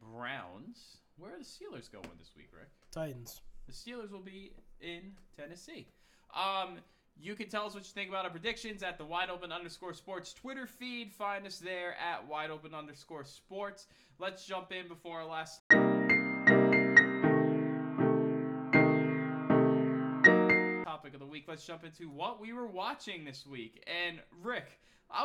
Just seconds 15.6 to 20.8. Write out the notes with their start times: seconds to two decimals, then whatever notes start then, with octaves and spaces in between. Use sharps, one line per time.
15.70 C3 G3 A#3 D#4 A#6
16.10 C7
16.47 C3 G3 A#3 D#4 A#6
16.73 C7
16.97 A#6
17.22 C3 D#3 A3
17.98 C3 D#3 A3
18.73 C3 D#3 A3 D#4 C7
19.50 C3 D#3 A3 D#4
20.24 F#3 A#3 D#4 A#6
20.50 C7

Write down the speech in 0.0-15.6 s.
Browns. Where are the Steelers going this week, Rick? Titans. The Steelers will be in Tennessee. Um, you can tell us what you think about our predictions at the wide open underscore sports Twitter feed. Find us there at wide open underscore sports. Let's jump in before our last